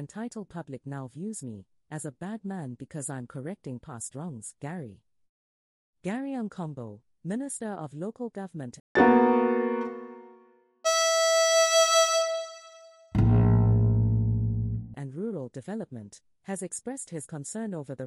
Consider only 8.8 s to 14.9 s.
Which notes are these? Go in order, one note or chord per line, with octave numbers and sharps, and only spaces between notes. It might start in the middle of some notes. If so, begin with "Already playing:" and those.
A#3 B3 F#4 A6
E5
A#1 A2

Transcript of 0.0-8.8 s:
entitled Public Now Views Me, as a bad man because I'm correcting past wrongs, Gary. Gary Nkombo, Minister of Local Government